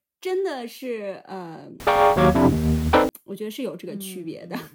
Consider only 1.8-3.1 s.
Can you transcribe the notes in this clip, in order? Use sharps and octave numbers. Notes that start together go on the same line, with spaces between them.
G#4 D5 F5 G5 A#5 C#6
D#2 F#3 C#5 F5 D6 G#6
F2 C3 D4 E4
D#2
C4 D#4 A4 B4 D5 G5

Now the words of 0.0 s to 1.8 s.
真的是，呃，